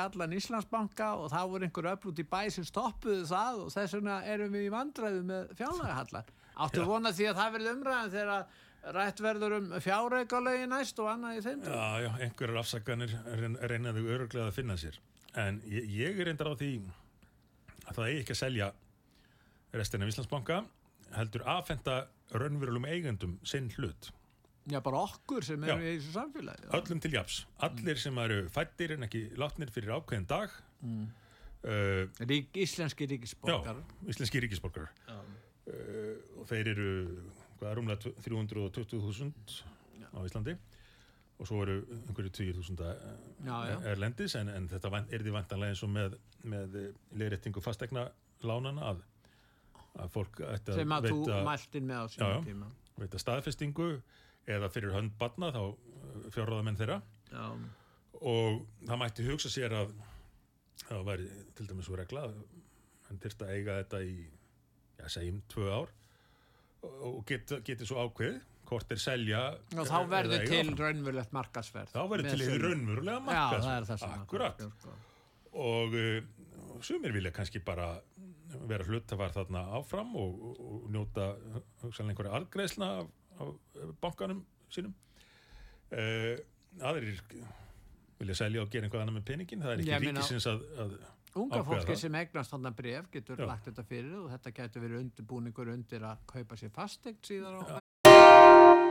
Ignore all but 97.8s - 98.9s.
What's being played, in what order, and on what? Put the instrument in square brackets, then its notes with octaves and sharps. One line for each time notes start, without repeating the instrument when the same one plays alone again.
[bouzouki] D#4 F4 G4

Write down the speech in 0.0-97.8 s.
allan Íslandsbanka og það voru einhver öflut í bæ sem stoppuðu það og þess vegna erum við í vandræðu með fjárlega hallan. Áttu Já. vona því að það verði umræðan þegar að rætt verður um fjárreikalögi næst og annað í þeim. Já, já, einhverjar afsakanir reyn- reynaðu öruglega að finna sér en ég, ég er reyndar á því að það eigi ekki að selja restina af Íslandsbanka heldur aðfenda raunverulegum eigendum sinn hlut Já, bara okkur sem Já. eru í þessu samfélagi. já. öllum til japs, allir sem eru fættir en ekki látnir fyrir ákveðin dag mm. uh, Rík, íslenski já, ríkisborgar. íslenski ríkisborgar Já. uh, og þeir eru hvað, rúmlega 320.000 á Íslandi og svo eru einhverju 20.000 Já, já. erlendis en, en þetta er því vantanlega eins og með, með leiðréttingu fastegna lánana að, að fólk ætti Sem að þú veita, mæltin með á sínum tíma. veita staðfestingu eða fyrir hönd batna þá fjárráðamenn þeirra Já. og það mætti hugsa sér að það væri til dæmis svo regla að hann þyrfti að eiga þetta í já, segjum tvö ár og get, geti svo ákveð hvort er selja Og þá verður til raunverulegt markasverð. þá verður til raunverulega er akkurat sko. og uh, sumir vilja kannski bara vera hlutafar þarna áfram og, og, og njóta hugsanlega einhverja arðgreðslna af, af bankanum sínum. Uh, aðrir vilja selja og gera einhvað annað með peningin það er ekki ríkisins að, að Unga fólki það. sem eignast þannig bref getur Já. lagt þetta fyrir og þetta getur verið undirbúningur undir að kaupa sér fastegn síðar á já,